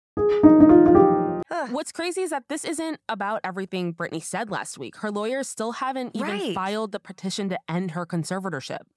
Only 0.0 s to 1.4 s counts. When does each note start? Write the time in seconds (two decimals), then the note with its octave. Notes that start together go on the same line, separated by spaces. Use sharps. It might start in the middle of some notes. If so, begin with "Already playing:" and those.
0.17 G#4
0.43 D#4
0.60 D#4
0.69 F4
0.86 F4
0.95 G4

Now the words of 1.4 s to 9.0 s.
Ugh. What's crazy is that this isn't about everything Britney said last week. Her lawyers still haven't even right. filed the petition to end her conservatorship.